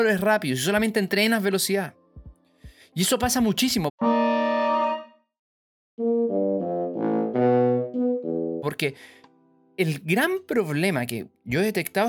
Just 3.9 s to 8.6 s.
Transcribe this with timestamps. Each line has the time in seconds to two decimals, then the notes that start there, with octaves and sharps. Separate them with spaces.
4.01 A#3 D5 D#5 A#5
5.99 A#3
6.29 G2
6.60 F2
6.95 A1
7.34 B2
7.94 B3
8.24 E2